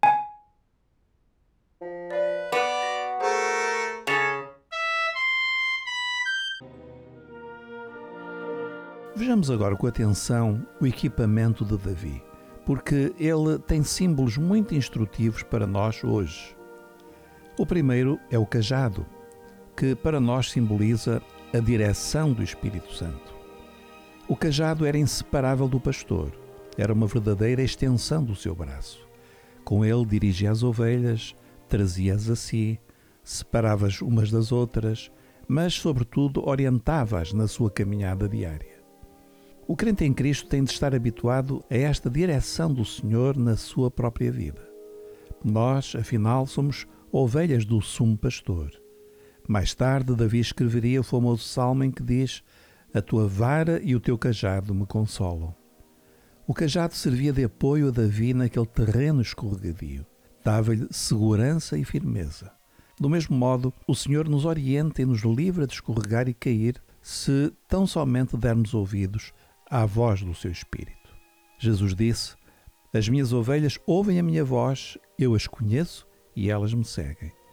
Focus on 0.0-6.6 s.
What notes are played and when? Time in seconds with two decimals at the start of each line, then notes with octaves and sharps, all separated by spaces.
0.03 G#5
1.81 F3
2.11 B4 D5 F5
2.52 B3 D5 D6 F#6
2.82 F#4 A#6
3.20 A3 G#4 A#4 C5 F#5
4.07 C#3 C#4 A4 G#5 A6 C#7 F7
4.72 E5
5.15 C6
5.86 B5
6.25 G6